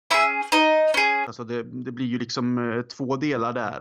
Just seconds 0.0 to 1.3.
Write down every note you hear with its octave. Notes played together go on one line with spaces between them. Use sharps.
C#4 E4 G#4 E5
D#4 D#5
C#4 G#4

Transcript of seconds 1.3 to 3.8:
Alltså det, det blir ju liksom eh, två delar där.